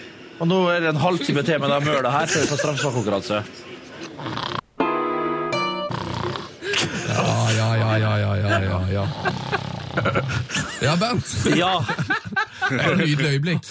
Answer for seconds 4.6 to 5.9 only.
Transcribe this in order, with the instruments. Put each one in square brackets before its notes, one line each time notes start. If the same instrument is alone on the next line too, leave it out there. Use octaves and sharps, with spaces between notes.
[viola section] D#3 B3 E4 [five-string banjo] F4 A5 [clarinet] G#4
[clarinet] F#3 [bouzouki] D5